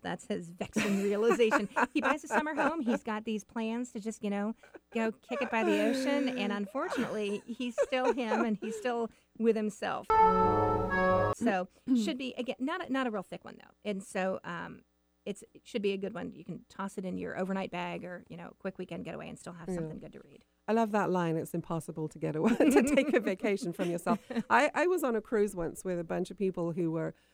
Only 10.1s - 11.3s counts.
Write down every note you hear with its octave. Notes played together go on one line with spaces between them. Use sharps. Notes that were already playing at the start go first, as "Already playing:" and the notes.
Already playing: A4
F#3
G#2
F#3
F#3
F#3 C#5
G#2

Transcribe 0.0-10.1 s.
That's his vexing realization. he buys a summer home. He's got these plans to just, you know, go kick it by the ocean. And unfortunately, he's still him and he's still with himself.